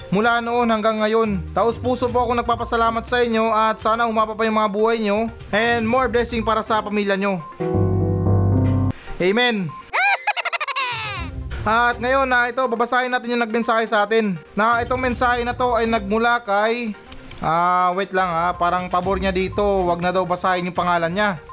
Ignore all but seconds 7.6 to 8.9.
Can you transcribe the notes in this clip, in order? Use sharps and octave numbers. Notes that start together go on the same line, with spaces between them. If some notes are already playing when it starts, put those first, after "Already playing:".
Already playing: E3 F#3 F#4
G1
E3
G1
C3